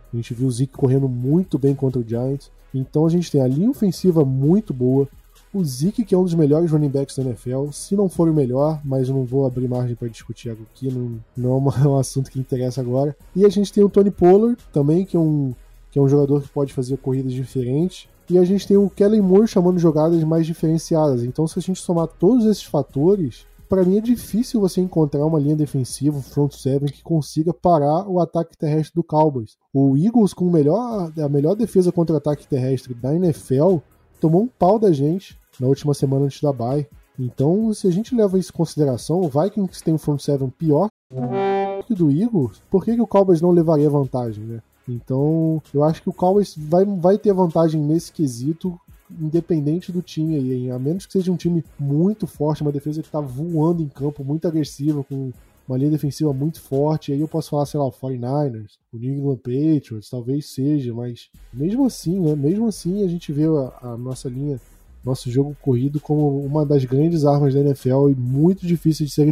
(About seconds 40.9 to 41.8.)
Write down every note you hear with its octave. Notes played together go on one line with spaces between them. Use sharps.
C3
B3
G3